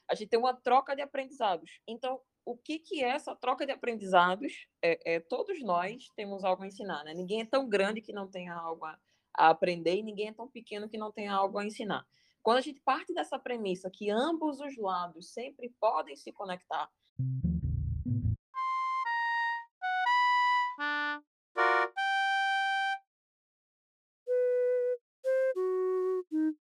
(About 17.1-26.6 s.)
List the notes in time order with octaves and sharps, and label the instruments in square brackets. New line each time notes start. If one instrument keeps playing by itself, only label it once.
[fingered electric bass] C3
D#2 D#3 F3 A3
D#1 A1 C#3
A2 C3 B3
A1 E2 A2
[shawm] C6
A#5
F#5
B5
D4
[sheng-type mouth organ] F4 F#4 A#4 D5
G5
[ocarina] B4
C5
F#4
D#4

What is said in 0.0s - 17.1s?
A gente tem uma troca de aprendizados. Então, o que, que é essa troca de aprendizados? É, é, todos nós temos algo a ensinar, né? Ninguém é tão grande que não tenha algo a, a aprender e ninguém é tão pequeno que não tenha algo a ensinar. Quando a gente parte dessa premissa que ambos os lados sempre podem se conectar,